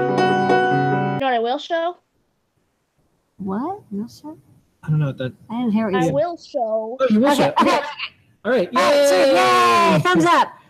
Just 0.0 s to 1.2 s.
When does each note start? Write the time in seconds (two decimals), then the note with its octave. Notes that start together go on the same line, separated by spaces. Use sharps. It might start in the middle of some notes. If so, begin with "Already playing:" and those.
Already playing: C#3 B3 F#4
0.08 G3
0.18 F#4
0.29 G3
0.49 B3 F#4
0.71 C#3
0.92 G3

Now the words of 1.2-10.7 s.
know what I will show? What? No, sir. I don't know what that. I didn't hear what you I said. will show. Oh, you will Okay. show. Okay. All right. All right, sweet. Yay! Thumbs up.